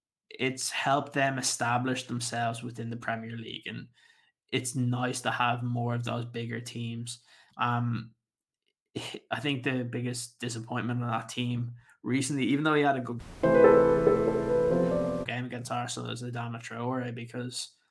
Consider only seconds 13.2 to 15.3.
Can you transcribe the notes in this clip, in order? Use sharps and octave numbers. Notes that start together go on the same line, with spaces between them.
C3 E3 A3 C5
B4
A4
B4
C3 E3 A3 A4
A4
B4
C3 F3 B3 C5
D5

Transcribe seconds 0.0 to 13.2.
it's helped them establish themselves within the Premier League. And it's nice to have more of those bigger teams. Um, I think the biggest disappointment of that team recently, even though he had a good